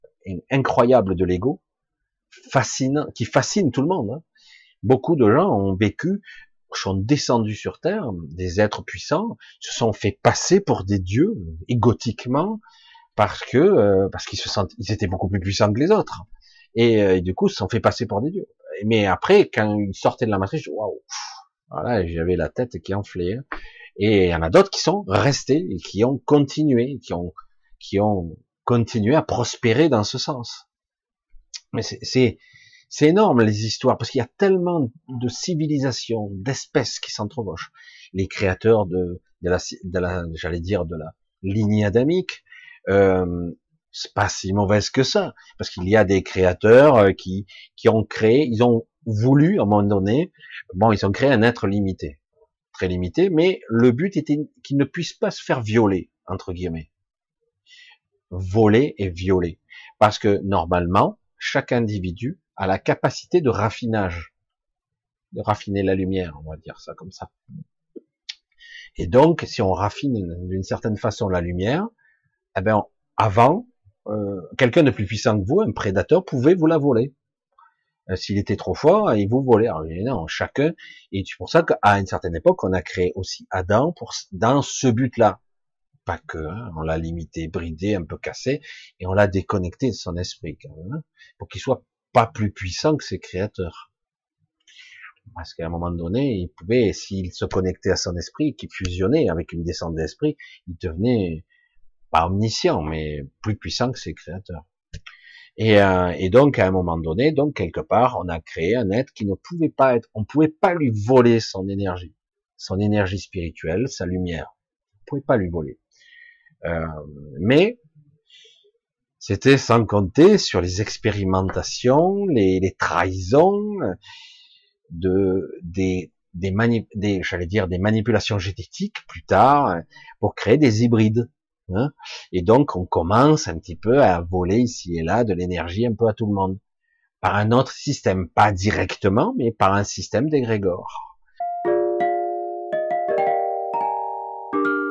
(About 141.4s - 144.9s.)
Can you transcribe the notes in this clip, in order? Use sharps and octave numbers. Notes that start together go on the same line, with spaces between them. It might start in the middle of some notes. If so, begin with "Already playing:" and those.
Already playing: F5
F4 G#4 D5
F5
D#5
F5
G4 A#4 D5 D#5
G5
F5
A#5
G#5
D4 G4 A#4 D6
F6